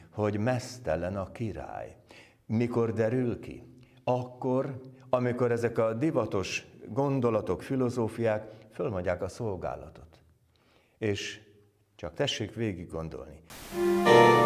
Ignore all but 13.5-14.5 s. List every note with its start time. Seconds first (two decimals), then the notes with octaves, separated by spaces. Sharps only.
13.71 G3 F4
14.06 B2 D#3 A#3 A4 A#4 D5 A#5